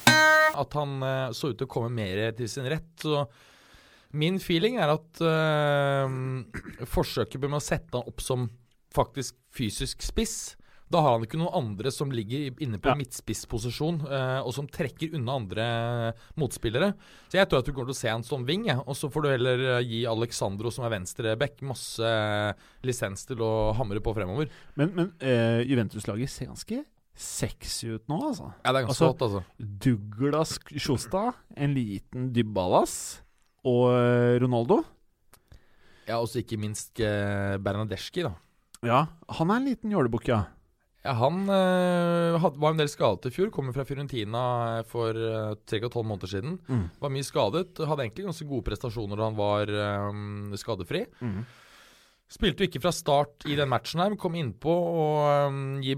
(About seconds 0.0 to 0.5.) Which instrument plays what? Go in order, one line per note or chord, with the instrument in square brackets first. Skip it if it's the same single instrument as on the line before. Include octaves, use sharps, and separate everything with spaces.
[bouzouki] D#4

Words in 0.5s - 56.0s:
At han eh, så ut til å komme mer til sin rett. Så min feeling er at eh, forsøket med å sette han opp som faktisk fysisk spiss da har han ikke noen andre som ligger inne på Ja. midtspissposisjon, eh, og som trekker unna andre motspillere. Så jeg tror at du kommer til å se han som wing, og så får du heller eh, gi Alexandro, som er venstreback, masse lisens til å hamre på fremover. Men, men eh, Juventus-laget ser ganske sexy ut nå, altså. Ja, det er ganske Altså- godt, altså. Douglas Sjostad, en liten Dybalas og eh, Ronaldo. Ja, og så ikke minst eh, Bernadeschi, da. Ja, han er en liten jålebukk, ja. Ja, Han øh, had, var en del skadet i fjor. Kommer fra Fiorentina eh, for tre og tolv måneder siden. Mm. Var mye skadet. Hadde egentlig ganske gode prestasjoner da han var øh, skadefri. Mm. Spilte jo ikke fra start i den matchen her, men kom innpå og um, gir